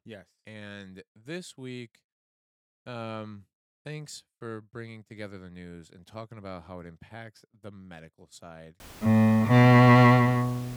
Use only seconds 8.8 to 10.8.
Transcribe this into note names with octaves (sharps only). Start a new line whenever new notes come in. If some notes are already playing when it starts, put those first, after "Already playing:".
A2
B2